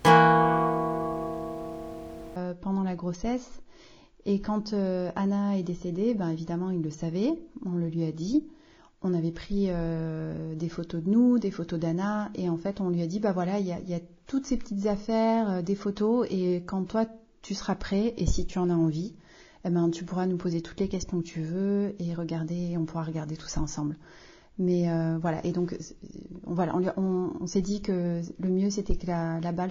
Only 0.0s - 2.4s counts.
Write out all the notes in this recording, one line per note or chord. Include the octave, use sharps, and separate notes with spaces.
E3 A#3 F#4